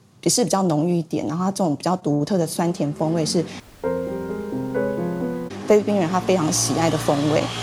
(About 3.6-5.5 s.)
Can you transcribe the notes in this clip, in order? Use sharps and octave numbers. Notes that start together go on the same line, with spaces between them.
F2 A#4 C5
G3
G#3
C3
G#3 B4 C#5
F3
B3